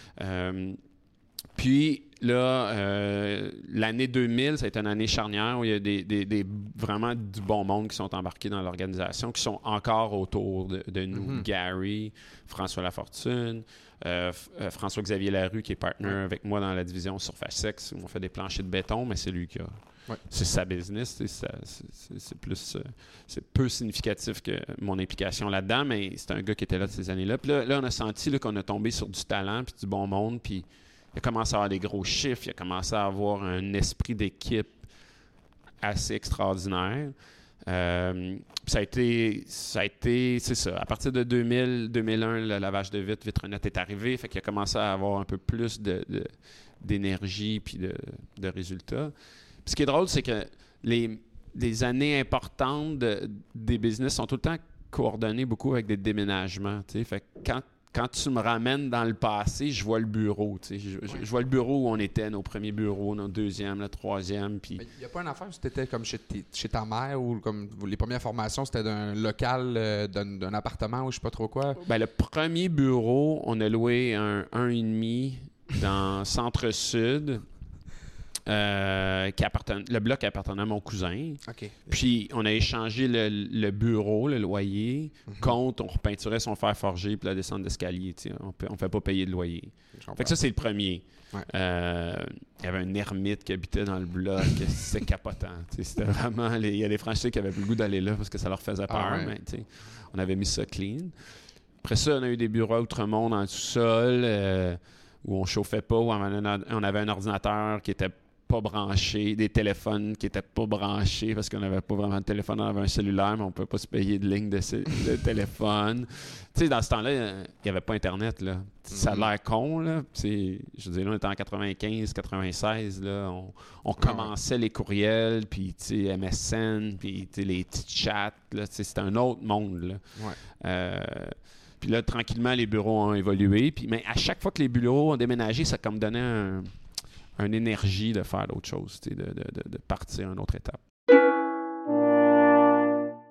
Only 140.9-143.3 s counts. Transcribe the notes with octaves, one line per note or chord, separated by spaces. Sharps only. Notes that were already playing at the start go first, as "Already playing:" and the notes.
C#4 E4 B4
A#2 D4